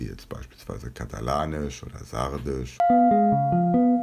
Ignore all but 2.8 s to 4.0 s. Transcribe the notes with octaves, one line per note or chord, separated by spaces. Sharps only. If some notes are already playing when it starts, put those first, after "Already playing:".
Already playing: F5
B3
G#3
C#3
F3
B3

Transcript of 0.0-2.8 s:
wie jetzt beispielsweise Katalanisch oder Sardisch